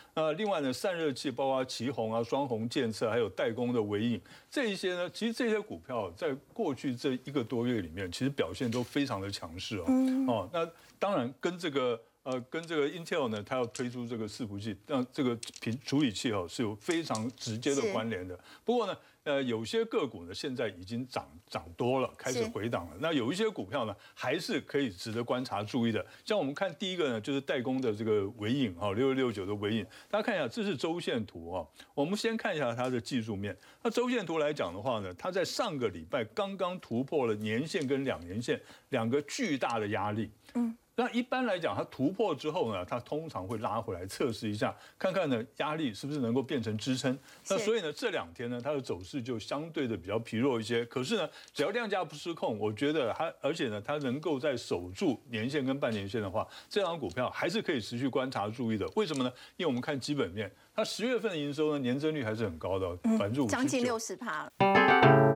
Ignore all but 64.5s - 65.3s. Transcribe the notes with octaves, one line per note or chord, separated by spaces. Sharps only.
G3
C4 G#4 A4
G4 F#5
A2 C#3 G4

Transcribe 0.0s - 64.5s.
那另外呢散热器，包括旗宏啊、双红建设，还有代工的微影，这一些呢，其实这些股票在过去这一个多月。里面其实表现都非常的强势哦，哦，那 当然跟这个呃跟这个 Intel 呢，它要推出这个伺服器，让这个平处理器哦是有非常直接的关联的。不过呢。呃，有些个股呢，现在已经涨涨多了，开始回档了。那有一些股票呢，还是可以值得观察注意的。像我们看第一个呢，就是代工的这个尾影哈，六六六九的尾影，大家看一下，这是周线图啊。我们先看一下它的技术面。那周线图来讲的话呢，它在上个礼拜刚刚突破了年线跟两年线两个巨大的压力。嗯。那一般来讲，它突破之后呢，它通常会拉回来测试一下，看看呢压力是不是能够变成支撑。那所以呢，这两天呢，它的走势就相对的比较疲弱一些。可是呢，只要量价不失控，我觉得它，而且呢，它能够在守住年线跟半年线的话，这张股票还是可以持续观察注意的。为什么呢？因为我们看基本面。它十月份的营收呢，年增率还是很高的，百分之五将近六十趴了。